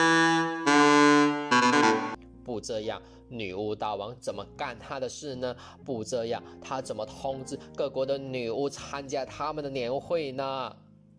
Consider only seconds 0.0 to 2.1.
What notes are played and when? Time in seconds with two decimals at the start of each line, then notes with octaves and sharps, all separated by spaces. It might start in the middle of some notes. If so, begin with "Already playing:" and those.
Already playing: E3
0.67 D3
1.51 B2
1.62 B2
1.72 D3
1.83 A2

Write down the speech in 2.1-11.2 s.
不这样，女巫大王怎么干他的事呢？不这样，他怎么通知各国的女巫参加他们的年会呢？